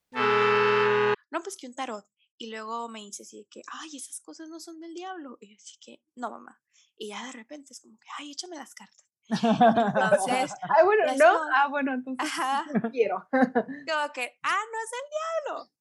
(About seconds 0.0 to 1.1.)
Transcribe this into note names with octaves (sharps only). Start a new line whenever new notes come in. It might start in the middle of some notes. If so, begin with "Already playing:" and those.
B2 G#3 A4